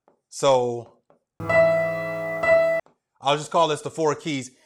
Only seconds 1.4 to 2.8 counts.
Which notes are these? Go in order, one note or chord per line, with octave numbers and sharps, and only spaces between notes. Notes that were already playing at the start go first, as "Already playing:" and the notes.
Already playing: G#2 E3
E5
E5